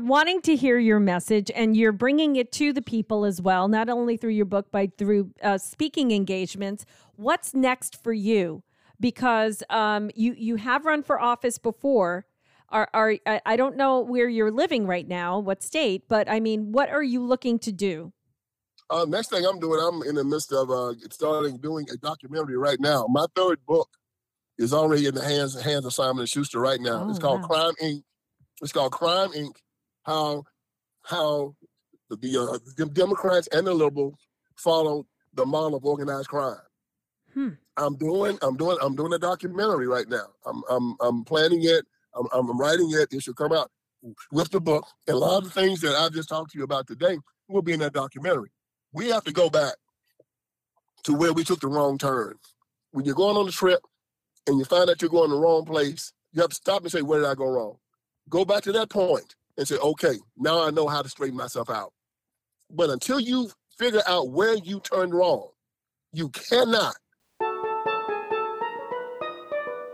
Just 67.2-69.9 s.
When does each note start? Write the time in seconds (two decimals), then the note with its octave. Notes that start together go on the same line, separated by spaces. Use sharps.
67.40 F#4 A4 A5
67.63 A4 A5
67.86 A4 A#4 C#5 A5
68.08 G#4 G#5
68.31 F#4 A4 A5
68.61 A#4 A#5
68.76 A#4 C#5
68.91 B4 B5
69.21 F4 D#5 D#6
69.52 D5 D6
69.67 G#4 B4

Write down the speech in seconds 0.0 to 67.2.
wanting to hear your message, and you're bringing it to the people as well, not only through your book, but through uh, speaking engagements. What's next for you? Because um, you you have run for office before. Are, are I I don't know where you're living right now, what state, but I mean, what are you looking to do? Uh, next thing I'm doing, I'm in the midst of uh, starting doing a documentary right now. My third book is already in the hands hands of Simon and Schuster right now. it's Oh, called wow. Crime Inc. It's called Crime Inc. How how the, uh, the Democrats and the liberals follow the model of organized crime. Hmm. I'm doing I'm doing I'm doing a documentary right now. I'm I'm I'm planning it. I'm I'm writing it. It should come out with the book. And a lot of the things that I just talked to you about today will be in that documentary. We have to go back to where we took the wrong turn. When you're going on a trip and you find out you're going the wrong place, you have to stop and say, where did I go wrong? Go back to that point and say, okay, now I know how to straighten myself out. But until you figure out where you turned wrong, you cannot